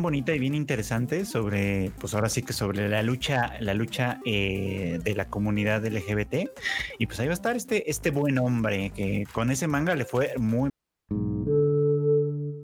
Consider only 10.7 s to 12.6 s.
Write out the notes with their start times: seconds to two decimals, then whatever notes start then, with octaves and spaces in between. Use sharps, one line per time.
11.11 B1 G#2
11.47 D3 A4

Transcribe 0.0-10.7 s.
bonita y bien interesante sobre, pues ahora sí que sobre la lucha, la lucha eh, de la comunidad LGBT. Y pues ahí va a estar este, este buen hombre que con ese manga le fue muy,